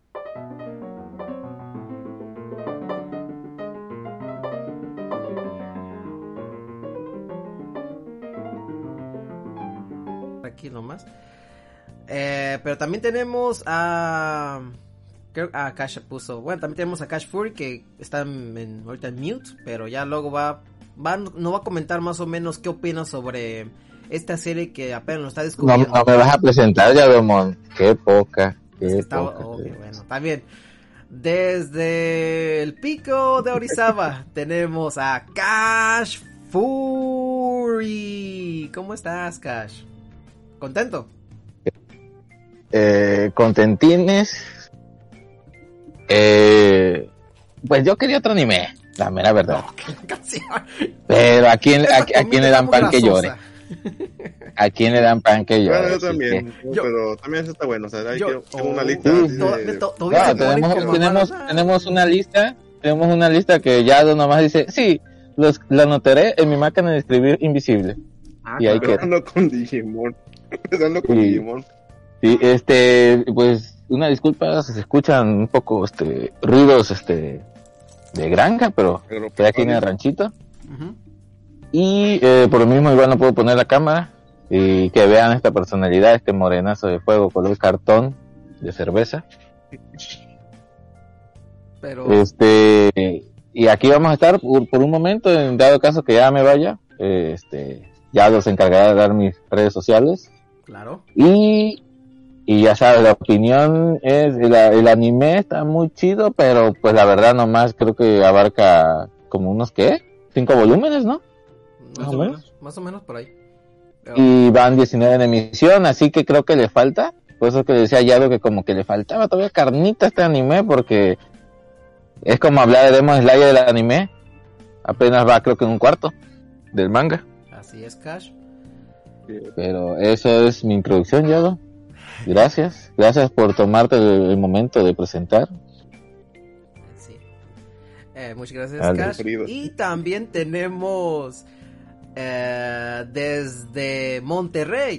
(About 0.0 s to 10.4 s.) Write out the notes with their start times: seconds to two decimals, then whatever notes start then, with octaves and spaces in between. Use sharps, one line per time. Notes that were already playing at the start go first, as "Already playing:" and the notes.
0.15 D5
0.25 D#5
0.35 B2 E5
0.50 D4
0.59 D#5
0.66 A#3
0.81 F#3 C#5
0.97 E2
1.13 F#3
1.19 D5
1.28 C4 C#5
1.43 B2
1.59 B2
1.74 A2
1.89 C4
2.05 A2
2.20 A3
2.36 A#2
2.51 A3
2.58 D#5
2.67 D3 D5
2.81 F#3
2.89 D5
2.97 D3
3.12 D3 D#5
3.29 D3
3.44 D3
3.58 G#3 D#5
3.74 G#3
3.90 A#2
4.05 G#3 F5
4.20 C3 D#5
4.28 E5
4.36 C3
4.43 D5
4.52 A#3 D#5
4.67 D3
4.82 D3
4.97 G3 D#5
5.11 A2 D5
5.24 G3 C#5
5.37 D5
5.44 F#2
5.60 F#3
5.75 F#2
5.91 G#3
6.05 D#3
6.22 G#3
6.36 A#2 C#5
6.51 A#2
6.67 A#2
6.82 D#3 C#5
6.95 D#3 B4
7.06 C5
7.13 G3
7.29 F3 C#5
7.44 G#3
7.59 D3
7.75 C#4 D5
7.90 D#3
8.06 A#3
8.22 A#3 D#5
8.33 E5
8.37 A2
8.45 F5
8.52 A2 A#5
8.68 D#3
8.83 C3
8.98 C3
9.14 A3
9.29 F3
9.45 A2
9.56 G#5
9.60 G2 G5
9.75 G2
9.91 D3
10.06 G3 G#5
10.22 C#4